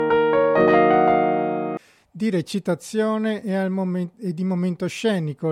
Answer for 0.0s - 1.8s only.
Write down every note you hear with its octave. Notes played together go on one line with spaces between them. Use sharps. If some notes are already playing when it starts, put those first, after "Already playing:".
Already playing: D#3 A#3 A#4
A#4
C#5
D#3 F#3 A#3 D#5
D#5
F5
F#5
F5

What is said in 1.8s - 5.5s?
di recitazione e, moment- e, di momento scenico.